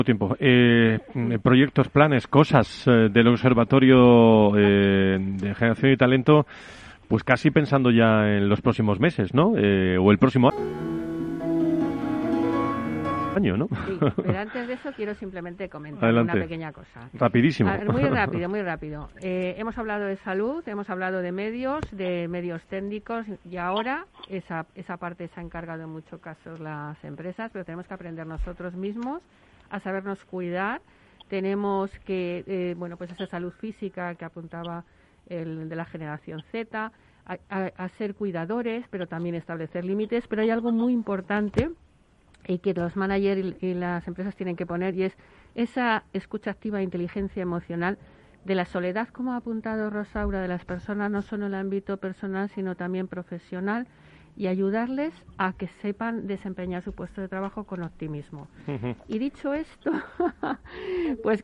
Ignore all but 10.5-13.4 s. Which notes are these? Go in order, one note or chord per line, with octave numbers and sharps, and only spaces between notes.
G#4
D#2 F#4
E3
E3
C#3
E3 E4
C#3 D#4
A#2 C#4
B1 D#4
A#2 E4
C#4
A#1 B4
C#5
F#1
D#3
A#1 C#5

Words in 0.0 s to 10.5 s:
tiempo. Eh, mm, proyectos, planes, cosas eh, del Observatorio de Generación y Talento pues casi pensando ya en los próximos meses, ¿no? Eh, o el próximo